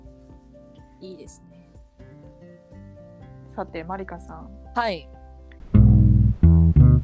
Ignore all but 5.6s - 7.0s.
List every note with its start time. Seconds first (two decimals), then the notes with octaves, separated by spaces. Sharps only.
5.74 B1 G#2
6.43 E2
6.76 D2 B2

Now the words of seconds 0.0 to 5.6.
いいですね。さてマリカさんはい。